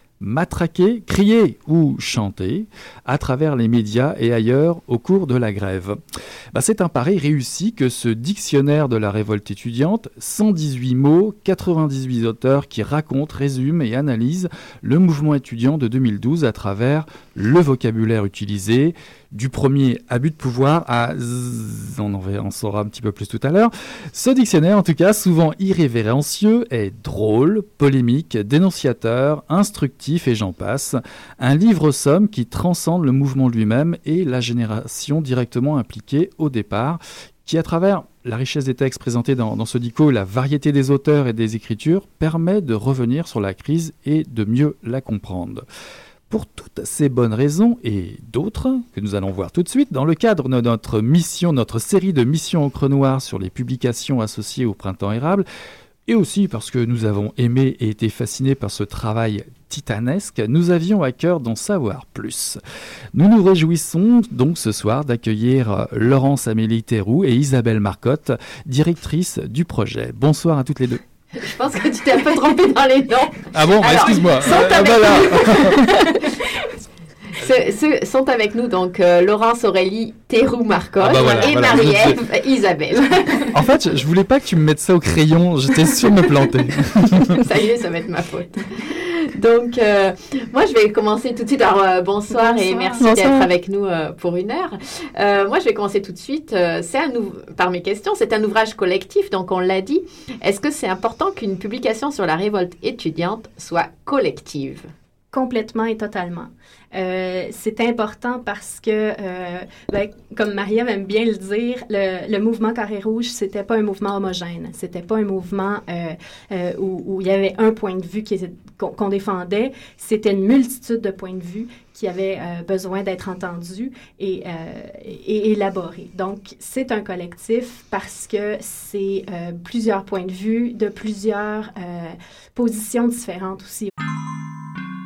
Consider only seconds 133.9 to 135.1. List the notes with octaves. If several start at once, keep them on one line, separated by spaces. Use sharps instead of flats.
D#3 A3 C4 D#6
C6
B5
C6
F#3 C4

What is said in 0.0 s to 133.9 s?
matraqués, criés ou chantés à travers les médias et ailleurs au cours de la grève. Bah, c'est un pari réussi que ce dictionnaire de la révolte étudiante, 118 mots, 98 auteurs qui racontent, résument et analysent le mouvement étudiant de 2012 à travers le vocabulaire utilisé, du premier abus de pouvoir à on en, saura un petit peu plus tout à l'heure. Ce dictionnaire, en tout cas, souvent irrévérencieux, est drôle, polémique, dénonciateur, instructif et j'en passe. Un livre-somme qui transcende le mouvement lui-même et la génération directement impliquée au départ, qui à travers la richesse des textes présentés dans, ce dico, la variété des auteurs et des écritures, permet de revenir sur la crise et de mieux la comprendre. Pour toutes ces bonnes raisons et d'autres que nous allons voir tout de suite, dans le cadre de notre mission, notre série de missions encre noire sur les publications associées au printemps érable, et aussi parce que nous avons aimé et été fascinés par ce travail titanesque, nous avions à cœur d'en savoir plus. Nous nous réjouissons donc ce soir d'accueillir Laurence Amélie Théroux et Isabelle Marcotte, directrices du projet. Bonsoir à toutes les deux. Je pense que tu t'es un peu trompé dans les noms. Ah bon, excuse-moi. Ah, Ceux, sont avec nous donc euh, Laurence Aurélie Théroux Marcotte ah bah et Marie-Ève Isabelle. en fait, je, voulais pas que tu me mettes ça au crayon, j'étais sûre de me planter. ça y est, ça va être ma faute. Donc, euh, moi, je vais commencer tout de suite. Alors, euh, bonsoir, et merci d'être avec nous pour une heure. moi, je vais commencer tout de suite. c'est un par mes questions, c'est un ouvrage collectif, donc on l'a dit. Est-ce que c'est important qu'une publication sur la révolte étudiante soit collective? Complètement et totalement. Euh, c'est important parce que, euh, ben, comme Maria aime bien le dire, le, le mouvement Carré Rouge, c'était pas un mouvement homogène. C'était pas un mouvement euh où, où, il y avait un point de vue qu'on défendait. C'était une multitude de points de vue qui avaient euh, besoin d'être entendus et, et, élaborés. Donc, c'est un collectif parce que c'est plusieurs points de vue de plusieurs positions différentes aussi.